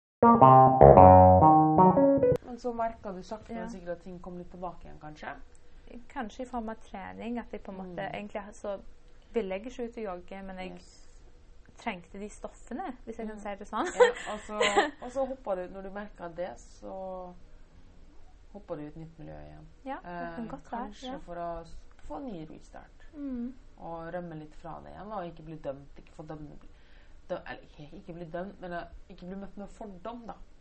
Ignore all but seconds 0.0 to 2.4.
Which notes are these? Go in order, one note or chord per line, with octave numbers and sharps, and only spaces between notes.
A#3
C3
C#2
F#2
D#3
F#3
C#4
B4